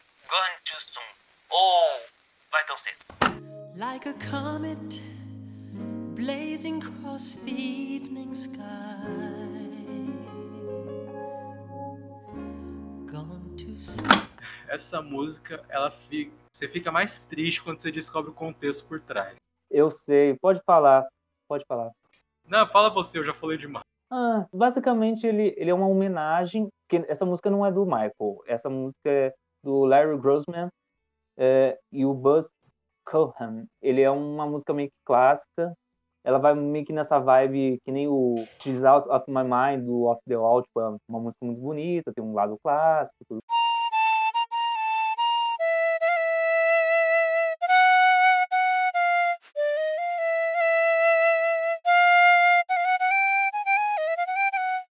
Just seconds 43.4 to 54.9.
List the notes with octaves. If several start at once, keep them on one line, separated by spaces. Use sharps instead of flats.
A#5
A5
A#5
A#5
A5
A#5
E5
E5
F5
E5
F5
F#5
F#5
F5
D5
D#5
F5
E5
F5
E5
F5
F#5
F5
F#5
F#5
G5
G#5
G5
G#5
D#5
E5
F5
F#5
G5
G5
F#5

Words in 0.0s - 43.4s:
Gone too soon. Ou vai tão cedo. like a comet blazing across the evening sky. Gone too soon. Essa música, ela fica. Você fica mais triste quando você descobre o contexto por trás. Eu sei, pode falar, pode falar. Não, fala você, eu já falei demais. Ah, basicamente ele, ele é uma homenagem, porque essa música não é do Michael, essa música é do Larry Grossman é, e o Buzz Cohen. Ele é uma música meio que clássica, ela vai meio que nessa vibe que nem o She's Out of My Mind do Off the Wall, tipo, é uma música muito bonita, tem um lado clássico e tudo